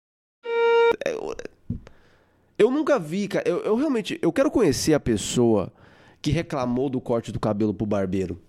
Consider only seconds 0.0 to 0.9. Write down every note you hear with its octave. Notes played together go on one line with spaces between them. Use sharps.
A#4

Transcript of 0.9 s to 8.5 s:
Eu, eu nunca vi, cara. Eu, eu realmente. Eu quero conhecer a pessoa que reclamou do corte do cabelo pro barbeiro.